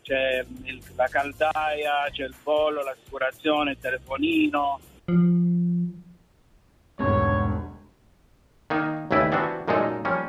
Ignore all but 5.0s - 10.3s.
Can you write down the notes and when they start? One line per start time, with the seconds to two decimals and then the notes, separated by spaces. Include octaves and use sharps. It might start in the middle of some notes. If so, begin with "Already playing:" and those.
5.08 F3
6.99 E1 C2 G#2 D3 C#5
8.70 D#3 A#3 D#4
9.11 A1 D#2 C#3 E4 B4 D5
9.32 E3 B3 C4 D4 F#4
9.68 F#2 A#2 G#3 A#3 D#4 A4
10.05 F3 G3 A#3 C#4